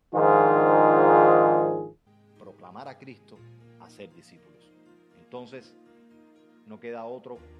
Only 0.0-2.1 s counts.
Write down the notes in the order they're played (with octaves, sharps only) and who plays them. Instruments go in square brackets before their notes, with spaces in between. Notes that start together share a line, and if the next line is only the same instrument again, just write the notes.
[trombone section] G#2 D#3 F3 D4 F4 G#4